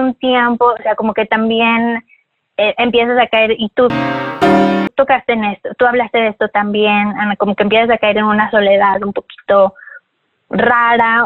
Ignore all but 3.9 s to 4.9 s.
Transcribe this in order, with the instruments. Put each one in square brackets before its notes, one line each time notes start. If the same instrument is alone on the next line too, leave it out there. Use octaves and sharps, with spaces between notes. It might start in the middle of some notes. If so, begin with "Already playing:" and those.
Already playing: [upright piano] C3 D#3 A#3 C#4
D#3 G3 C#4 F4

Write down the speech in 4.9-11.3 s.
tocaste en esto, tú hablaste de esto también, como que empiezas a caer en una soledad un poquito rara